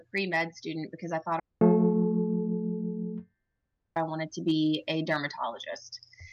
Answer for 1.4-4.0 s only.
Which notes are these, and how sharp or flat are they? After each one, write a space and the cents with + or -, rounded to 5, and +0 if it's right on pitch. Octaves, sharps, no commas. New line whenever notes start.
F3 +35 A3 +0 A4 -35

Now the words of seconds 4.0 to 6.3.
I wanted to be a dermatologist.